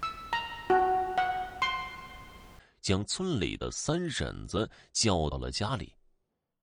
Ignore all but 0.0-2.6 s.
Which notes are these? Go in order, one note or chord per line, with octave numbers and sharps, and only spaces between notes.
E6
A#5
F#4
F#5
C6